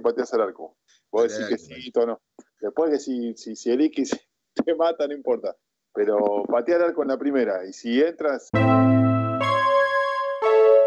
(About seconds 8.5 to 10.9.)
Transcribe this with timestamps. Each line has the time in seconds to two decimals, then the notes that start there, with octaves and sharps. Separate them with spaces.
8.53 A2 C4 E5
9.41 C#5 C6 G#6
10.42 A4 C#5 E5